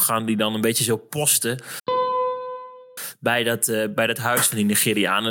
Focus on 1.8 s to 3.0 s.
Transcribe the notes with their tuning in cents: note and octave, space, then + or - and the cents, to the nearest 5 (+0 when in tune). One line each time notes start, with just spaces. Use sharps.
B4 +40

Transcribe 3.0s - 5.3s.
bij dat, bij dat huis van die Nigerianen.